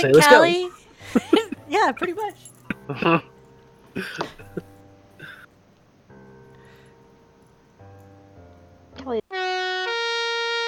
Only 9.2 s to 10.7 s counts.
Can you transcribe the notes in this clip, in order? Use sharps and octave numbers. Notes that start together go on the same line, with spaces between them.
F#4
A#4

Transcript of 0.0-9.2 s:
at say, "Let's go." Callie. yeah, pretty much. Kelly